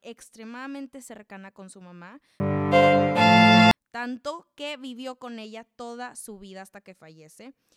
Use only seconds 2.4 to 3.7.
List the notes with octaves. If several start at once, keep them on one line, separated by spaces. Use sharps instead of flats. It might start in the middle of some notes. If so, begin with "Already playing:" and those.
Already playing: G2 D3 G3
C5 F5
A2 F3 A3 F5 A5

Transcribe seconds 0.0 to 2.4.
extremadamente cercana con su mamá,